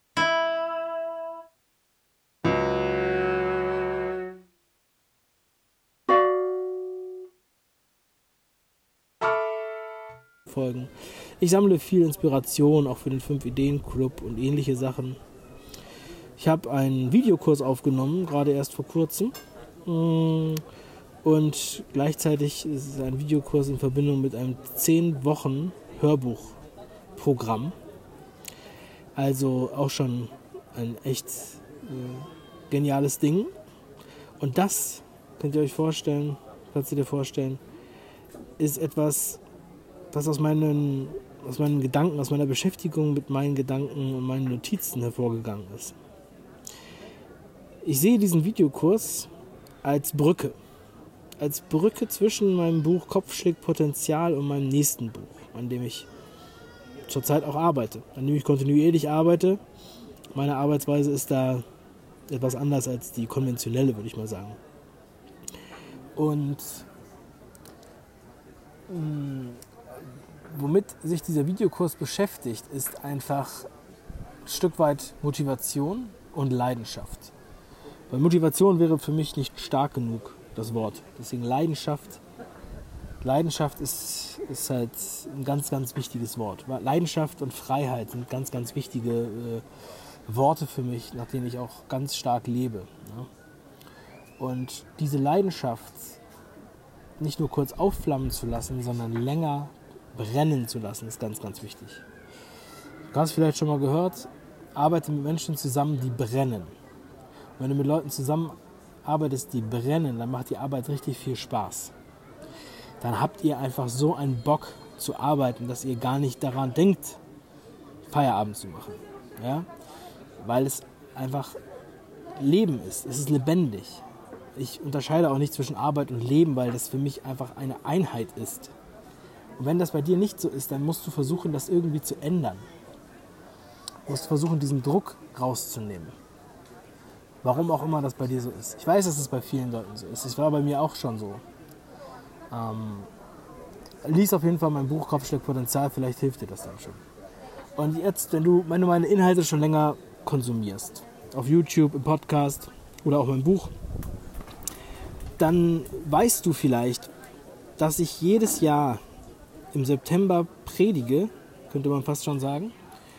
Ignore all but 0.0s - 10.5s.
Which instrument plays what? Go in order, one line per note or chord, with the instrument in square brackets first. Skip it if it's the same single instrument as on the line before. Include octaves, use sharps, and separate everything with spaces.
[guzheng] E4
[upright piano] C#2 [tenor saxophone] F#3
[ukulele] F#4 D5 F5
[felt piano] A4 E5 B5 C#6 D6 F6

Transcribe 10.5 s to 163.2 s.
folgen. Ich sammle viel Inspiration auch für den fünf Ideen Club und ähnliche Sachen. Ich habe einen Videokurs aufgenommen, gerade erst vor kurzem. Mm, und gleichzeitig ist es ein Videokurs in Verbindung mit einem 10 Wochen Hörbuchprogramm. Also auch schon ein echt äh, geniales Ding. Und das, könnt ihr euch vorstellen, kannst du dir vorstellen, ist etwas, was aus meinen, aus meinen Gedanken, aus meiner Beschäftigung mit meinen Gedanken und meinen Notizen hervorgegangen ist. Ich sehe diesen Videokurs als Brücke. Als Brücke zwischen meinem Buch Kopfschlägpotenzial und meinem nächsten Buch, an dem ich zurzeit auch arbeite, an dem ich kontinuierlich arbeite meine Arbeitsweise ist da etwas anders als die konventionelle, würde ich mal sagen. Und mh, mm, womit sich dieser Videokurs beschäftigt, ist einfach ein Stück weit Motivation und Leidenschaft. Weil Motivation wäre für mich nicht stark genug, das Wort. Deswegen Leidenschaft. Leidenschaft ist, ist halt ein ganz, ganz wichtiges Wort. Leidenschaft und Freiheit sind ganz, ganz wichtige äh, Worte für mich, nach denen ich auch ganz stark lebe. Ne? Und diese Leidenschaft nicht nur kurz aufflammen zu lassen, sondern länger brennen zu lassen, ist ganz, ganz wichtig. Du hast vielleicht schon mal gehört, arbeite mit Menschen zusammen, die brennen. Und wenn du mit Leuten zusammenarbeitest, die brennen, dann macht die Arbeit richtig viel Spaß. Dann habt ihr einfach so einen Bock zu arbeiten, dass ihr gar nicht daran denkt, Feierabend zu machen. Ja? Weil es einfach Leben ist. Es ist lebendig. Ich unterscheide auch nicht zwischen Arbeit und Leben, weil das für mich einfach eine Einheit ist. Und wenn das bei dir nicht so ist, dann musst du versuchen, das irgendwie zu ändern. Du musst versuchen, diesen Druck rauszunehmen. Warum auch immer das bei dir so ist. Ich weiß, dass es bei vielen Leuten so ist. Es war bei mir auch schon so. Ähm, lies auf jeden Fall mein Buch Kopfschlägpotenzial, vielleicht hilft dir das dann schon. Und jetzt, wenn du, wenn du meine Inhalte schon länger konsumierst, auf YouTube, im Podcast oder auch im Buch, dann weißt du vielleicht, dass ich jedes Jahr im September predige, könnte man fast schon sagen,